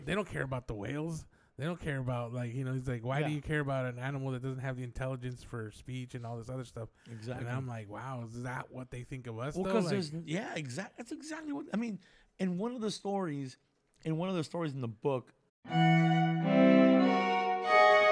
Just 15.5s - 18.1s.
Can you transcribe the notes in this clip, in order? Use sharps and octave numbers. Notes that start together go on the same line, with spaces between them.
E3 F#5
G3 C4 E4
F#4 A#4
G#4 D#5 F#5 C#6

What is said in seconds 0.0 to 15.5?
day. They don't care about the whales. They don't care about like you know. He's like, why do you care about an animal that doesn't have the intelligence for speech and all this other stuff? Exactly. And I'm like, wow, is that what they think of us? Well, though? because Like, there's yeah, exactly. That's exactly what I mean. In one of the stories, in one of the stories in the book,